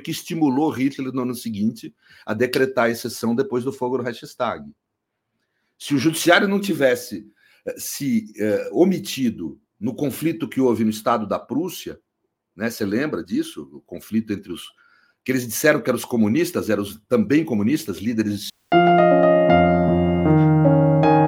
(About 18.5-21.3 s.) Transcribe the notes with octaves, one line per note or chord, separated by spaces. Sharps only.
F3 F5
F5
D#5
C#4
D#5
F2 F5
F2
D#3
C#4
D#3 G#5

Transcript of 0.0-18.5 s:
que estimulou Hitler no ano seguinte a decretar a exceção depois do fogo do Reichstag. Se o judiciário não tivesse eh, se eh, omitido no conflito que houve no estado da Prússia, né, você lembra disso? O conflito entre os que eles disseram que eram os comunistas, eram os também comunistas, líderes de